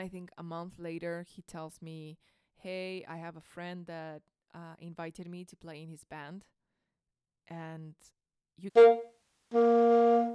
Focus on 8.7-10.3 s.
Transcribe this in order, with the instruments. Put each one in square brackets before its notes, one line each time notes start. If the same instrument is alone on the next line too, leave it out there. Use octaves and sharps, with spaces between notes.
[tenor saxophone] A#3
A#3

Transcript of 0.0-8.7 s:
I think a month later, he tells me, "Hey, I have a friend that uh, invited me to play in his band, and you